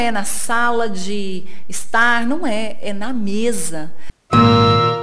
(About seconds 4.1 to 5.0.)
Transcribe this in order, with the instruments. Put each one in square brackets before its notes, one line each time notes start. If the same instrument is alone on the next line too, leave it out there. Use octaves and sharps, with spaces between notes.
[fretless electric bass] G#1 [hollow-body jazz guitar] A#2 [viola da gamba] F4 A#4 [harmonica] E6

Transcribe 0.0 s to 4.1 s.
é na sala de estar, não é, é na mesa.